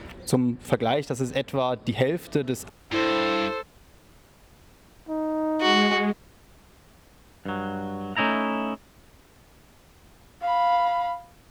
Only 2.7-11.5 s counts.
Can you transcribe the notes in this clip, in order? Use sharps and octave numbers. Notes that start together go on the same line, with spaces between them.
G2 E4 A4 C5
D#4
G#3 F#4
G2 F#3
A3 C#4 D#4 E4 A#5
F5 B5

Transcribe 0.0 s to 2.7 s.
Zum Vergleich, das ist etwa die Hälfte des